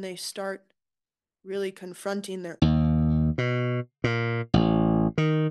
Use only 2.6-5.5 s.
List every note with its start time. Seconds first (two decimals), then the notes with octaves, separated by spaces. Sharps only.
2.62 D#2
3.38 B2
4.04 A#2
4.54 A1
5.18 D#3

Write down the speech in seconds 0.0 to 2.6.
they start really confronting their